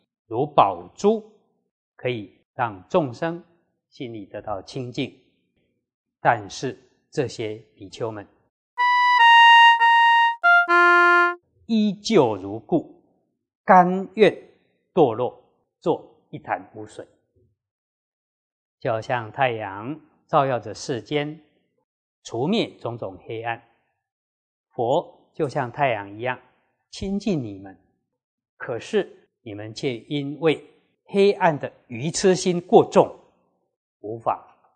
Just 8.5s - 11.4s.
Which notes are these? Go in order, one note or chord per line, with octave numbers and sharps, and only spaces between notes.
B5
A#5
A#5
F5
F4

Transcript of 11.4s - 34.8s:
依旧如故，甘愿堕落。做一潭污水，就像太阳照耀着世间，除灭种种黑暗。佛就像太阳一样亲近你们，可是你们却因为黑暗的愚痴心过重，无法